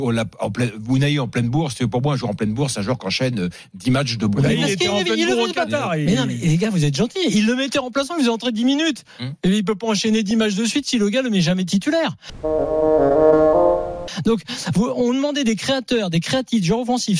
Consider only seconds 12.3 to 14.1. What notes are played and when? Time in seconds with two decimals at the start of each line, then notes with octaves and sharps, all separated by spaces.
12.44 D#3
12.59 C#3
12.65 D#3
12.82 D#3
12.98 C#3
13.10 C#3
13.15 D#3
13.32 D#3
13.54 F3